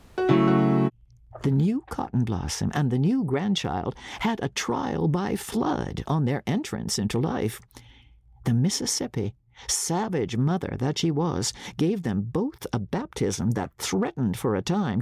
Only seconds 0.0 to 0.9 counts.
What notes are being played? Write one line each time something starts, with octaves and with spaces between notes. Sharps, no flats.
F#4
C#3 F#3 A3 E4
F#4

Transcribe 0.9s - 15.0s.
The new cotton blossom and the new grandchild had a trial by flood on their entrance into life. The Mississippi, savage mother that she was, gave them both a baptism that threatened for a time